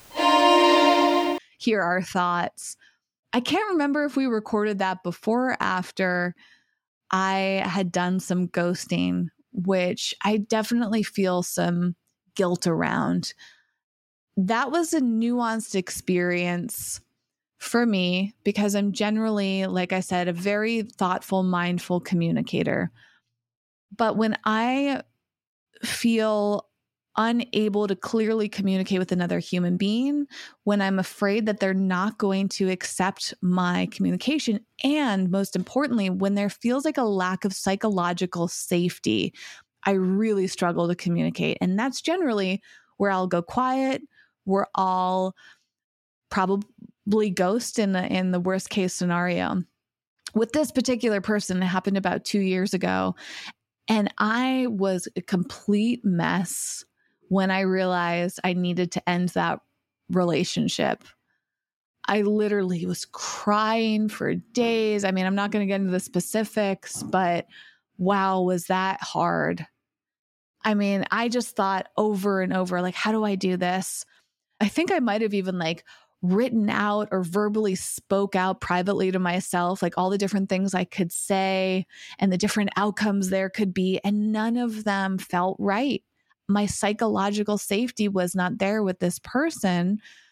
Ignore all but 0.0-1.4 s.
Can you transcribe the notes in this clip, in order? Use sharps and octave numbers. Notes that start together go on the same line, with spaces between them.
D4 D#4 F4 A#4 A#5 C6